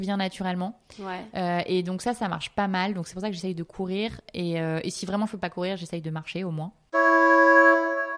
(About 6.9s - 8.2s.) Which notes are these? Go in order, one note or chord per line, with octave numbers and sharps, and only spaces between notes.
E4 C#5